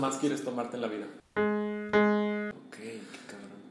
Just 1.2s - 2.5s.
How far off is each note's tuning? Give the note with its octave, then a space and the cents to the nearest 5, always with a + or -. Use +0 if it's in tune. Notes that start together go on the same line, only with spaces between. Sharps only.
G#3 +15
G#3 +10